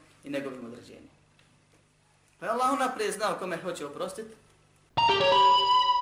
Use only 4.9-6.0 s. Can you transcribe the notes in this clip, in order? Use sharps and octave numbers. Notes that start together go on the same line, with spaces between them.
A#5
G4
C#5
B5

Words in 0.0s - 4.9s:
i njegovim određenjem. Pa je Allah unaprijed znao kome hoće oprostiti,